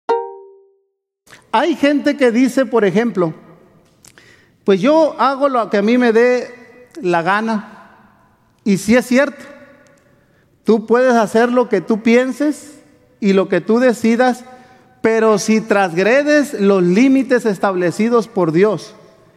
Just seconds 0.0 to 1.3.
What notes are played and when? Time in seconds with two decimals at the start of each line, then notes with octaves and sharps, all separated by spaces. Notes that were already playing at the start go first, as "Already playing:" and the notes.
0.09 G4 A#4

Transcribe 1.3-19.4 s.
hay gente que dice, por ejemplo, pues yo hago lo que a mí me dé la gana. Y si es cierto, tú puedes hacer lo que tú pienses y lo que tú decidas, pero si transgredes los límites establecidos por Dios